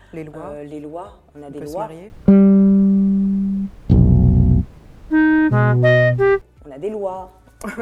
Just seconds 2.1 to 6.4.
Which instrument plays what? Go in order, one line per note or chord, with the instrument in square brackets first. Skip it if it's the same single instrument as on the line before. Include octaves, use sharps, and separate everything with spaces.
[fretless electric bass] G3
F1 B1
[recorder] D#4
[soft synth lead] B2 [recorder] G#3
[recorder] D#5
G4